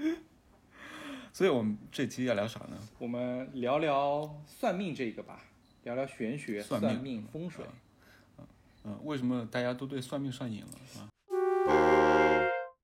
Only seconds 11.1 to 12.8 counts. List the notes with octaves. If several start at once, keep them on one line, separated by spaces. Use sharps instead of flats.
F#4 G4
D#2 A#4 C5 F5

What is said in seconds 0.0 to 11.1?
所以我们这期要聊啥呢？我们聊聊算命这个吧，聊聊玄学、算算命风水。嗯嗯，为什么大家都对算命上瘾了啊？